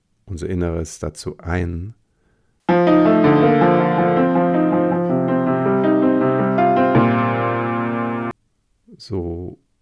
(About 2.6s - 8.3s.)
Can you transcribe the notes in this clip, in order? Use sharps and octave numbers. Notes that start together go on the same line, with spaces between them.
F3
D#4
A3
D3
A#3
F3
F4
F3
C4
F3
D#4
F3
F3
C3
C4
C3
G3
D#4
C4
C3
G3
F4
C4
A#2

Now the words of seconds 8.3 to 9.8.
so